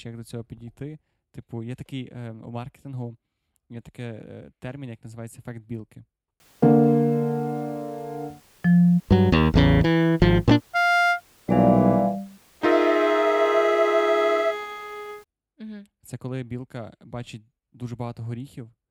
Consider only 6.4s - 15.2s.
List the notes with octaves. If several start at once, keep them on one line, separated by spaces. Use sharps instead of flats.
D3 A#3
F3
G2 F#3
D#2
A1 E2 C#3
E3
G#1 F3
A#2 B3 D4
F5
B1 A#2 E3 G3 D5 F5
D#4 F4 G#4 A#4 E5